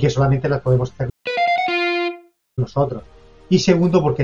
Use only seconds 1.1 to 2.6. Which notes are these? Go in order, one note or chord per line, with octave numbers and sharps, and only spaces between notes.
B4
F5
F5
F#5
F4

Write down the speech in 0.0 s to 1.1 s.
que solamente las podemos hacer